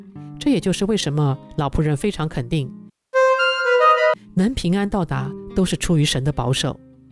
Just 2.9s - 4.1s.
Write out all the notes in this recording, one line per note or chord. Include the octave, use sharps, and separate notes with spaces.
C5
F6
B4
D#5
B5